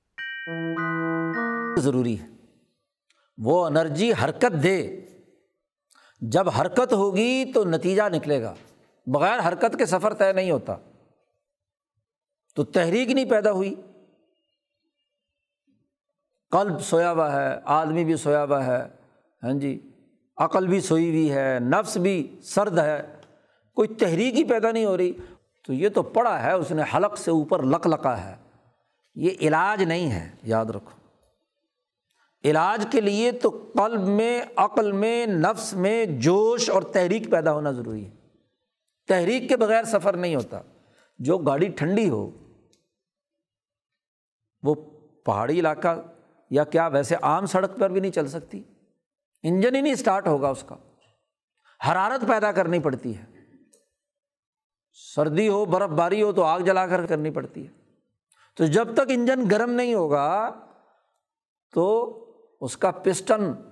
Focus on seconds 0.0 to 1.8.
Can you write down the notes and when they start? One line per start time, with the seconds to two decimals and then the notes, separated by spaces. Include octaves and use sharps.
0.18 G6 A#6 D7 F#7
0.47 E3
0.76 E3 C6 D#6 F#6 B6
1.34 A#3 D6 F#6 A#6